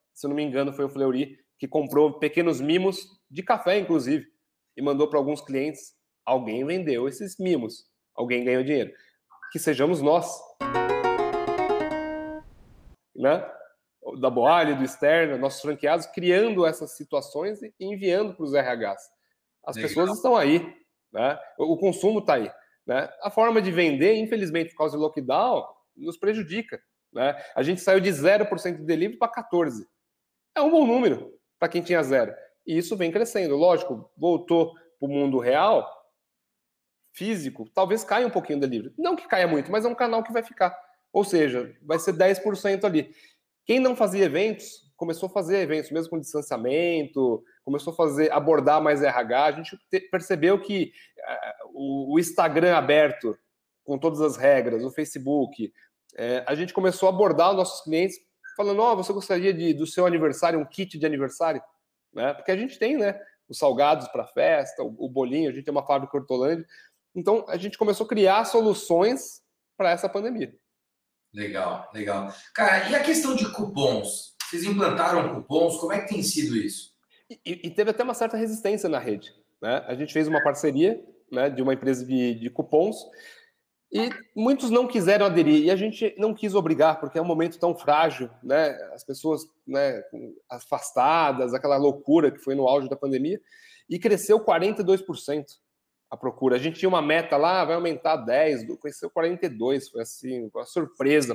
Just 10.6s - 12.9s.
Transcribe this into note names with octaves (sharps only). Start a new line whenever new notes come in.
B2 A#3 C#4
F#4 A#4
G#4 B4
F#4 A#4
F4 G#4
F4 G#4
F4 G#4
D#4 F#4
F4 G#4
D#4
D#4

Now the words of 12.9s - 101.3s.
né? Da Boalha, do Externo, nossos franqueados, criando essas situações e enviando para os RHs. As Legal. pessoas estão aí, né? O consumo está aí. Né? A forma de vender, infelizmente, por causa do lockdown, nos prejudica. Né? A gente saiu de 0% de delivery para 14%. É um bom número para quem tinha zero. E isso vem crescendo. Lógico, voltou para o mundo real, físico, talvez caia um pouquinho da livre. Não que caia muito, mas é um canal que vai ficar. Ou seja, vai ser 10% ali. Quem não fazia eventos, começou a fazer eventos, mesmo com distanciamento, começou a fazer, abordar mais RH. A gente te, percebeu que uh, o, Instagram aberto, com todas as regras, o Facebook, uh, a gente começou a abordar os nossos clientes falando: Ó, oh, você gostaria de, do seu aniversário, um kit de aniversário? Né? Porque a gente tem, né? Os salgados para festa, o, o, bolinho, a gente tem uma fábrica Hortolândia. Então, a gente começou a criar soluções para essa pandemia. Legal, legal. Cara, e a questão de cupons? Vocês implantaram cupons? Como é que tem sido isso? E, e teve até uma certa resistência na rede. Né? A gente fez uma parceria né, de uma empresa de, de cupons e muitos não quiseram aderir e a gente não quis obrigar porque é um momento tão frágil, né? As pessoas, né, afastadas, aquela loucura que foi no auge da pandemia e cresceu 42%. A procura. A gente tinha uma meta lá, vai aumentar 10, conheceu 42, foi assim, uma surpresa.